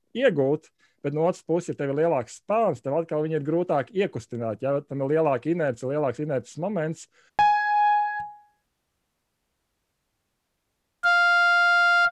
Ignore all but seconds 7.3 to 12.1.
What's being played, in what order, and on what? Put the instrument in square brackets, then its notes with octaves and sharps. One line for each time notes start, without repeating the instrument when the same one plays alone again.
[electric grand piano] G#5
[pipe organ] F5